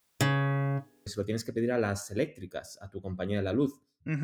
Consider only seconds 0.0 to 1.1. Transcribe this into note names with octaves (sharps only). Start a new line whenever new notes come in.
C#3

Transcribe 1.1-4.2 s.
se lo tienes que pedir a las eléctricas, a tu compañía de la luz.